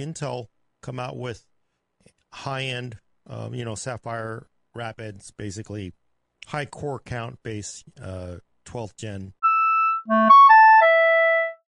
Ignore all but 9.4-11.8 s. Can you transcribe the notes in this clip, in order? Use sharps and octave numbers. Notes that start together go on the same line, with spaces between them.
E6
A3
C#6
A5
E5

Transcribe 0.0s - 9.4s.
Intel come out with high end, um, you know, Sapphire Rapids, basically high core count based uh, 12th gen